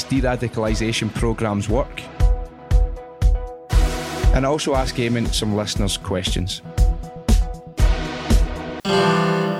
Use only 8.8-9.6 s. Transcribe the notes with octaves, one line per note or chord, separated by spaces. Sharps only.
E3 F3 G3 D4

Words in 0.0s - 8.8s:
de radicalisation programmes work. And I also ask Aimen some listeners' questions.